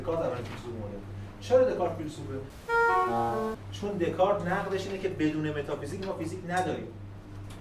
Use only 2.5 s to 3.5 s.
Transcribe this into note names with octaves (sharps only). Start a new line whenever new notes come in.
A#4
F#4
A#2
A3